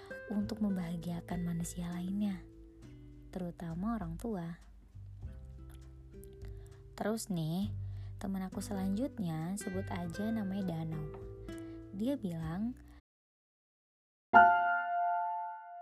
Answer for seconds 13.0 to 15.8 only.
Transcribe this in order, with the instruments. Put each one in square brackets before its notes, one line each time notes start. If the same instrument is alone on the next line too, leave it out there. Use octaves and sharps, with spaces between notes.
[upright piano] F5 A5 F6 F#6